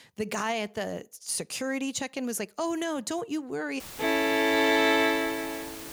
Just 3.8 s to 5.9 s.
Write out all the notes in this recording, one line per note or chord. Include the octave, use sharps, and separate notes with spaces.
C#4 E4 A4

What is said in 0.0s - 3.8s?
the guy at the security check in was like, Oh, no, don't you worry.